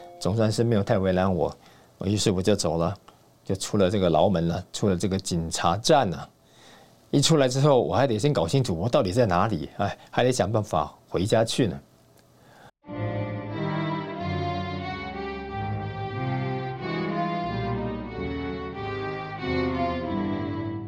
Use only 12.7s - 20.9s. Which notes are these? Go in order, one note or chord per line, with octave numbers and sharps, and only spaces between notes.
A1 G#2 F3 D4
G2 D#3 G3 E4
F#2 D3 F#3 F4
C#2 C#3 F#3 F#4
G4
A1 G#2 D#3 G4
G4
C2 C3 F3
G2 E3 G#3 F#4
F4
B1 A#2 G3
D#4
D#2 C#3 F#3 A3 F#4
G#1 G#2 D#3 G#3 G4
E2 C3 F3 F#4
F4
A1 G2 D3 E4